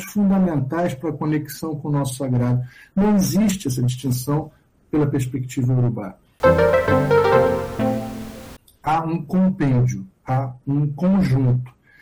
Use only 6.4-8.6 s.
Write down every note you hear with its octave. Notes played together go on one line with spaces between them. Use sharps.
F2 E3 G3 A4 C5
A#4 D5
C5 E5
G2 D3 G3 C4 A4 C5
A#4
A4
G4 A#4
F2 C3 F3 A#3 A4 C5
A#2 A3 C4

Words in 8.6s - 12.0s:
Há um compêndio, há um conjunto.